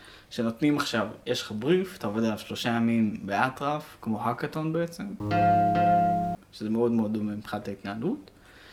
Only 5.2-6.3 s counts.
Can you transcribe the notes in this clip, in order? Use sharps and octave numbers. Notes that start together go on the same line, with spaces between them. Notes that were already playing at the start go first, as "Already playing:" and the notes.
Already playing: G#2
F3
F3